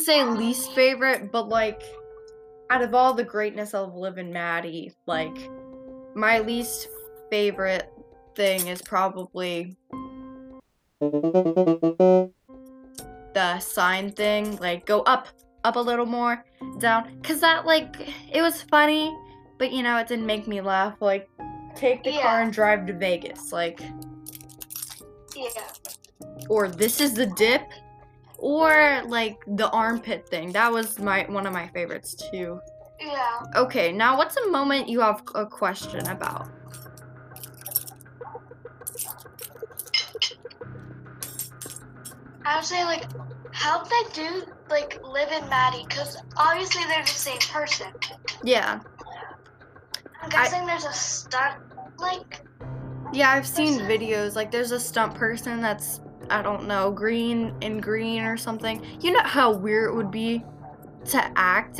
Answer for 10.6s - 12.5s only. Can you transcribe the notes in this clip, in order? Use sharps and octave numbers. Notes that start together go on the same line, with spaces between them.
D3
D3
E3
F#3
E3
F#3
E3
E3
F#3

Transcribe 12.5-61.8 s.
the sign thing, like go up, up a little more, down, cause that like it was funny, but you know it didn't make me laugh. Like take the car and drive to Vegas, like Yeah. or this is the dip, or like the armpit thing. That was my one of my favorites too. Yeah. Okay, now what's a moment you have a question about? I would say like, how did they do like Liv and Maddie? Cause obviously they're the same person. Yeah, I'm guessing there's a stunt like yeah, I've seen videos. Like, there's a stunt person that's I don't know, green and green or something. You know how weird it would be to act